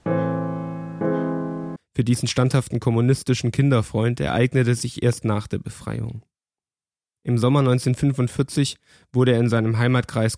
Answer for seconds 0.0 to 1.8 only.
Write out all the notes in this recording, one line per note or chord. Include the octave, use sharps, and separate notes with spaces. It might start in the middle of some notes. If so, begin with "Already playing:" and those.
A2 E3 C4
E3 G#3 C4 E4 G#4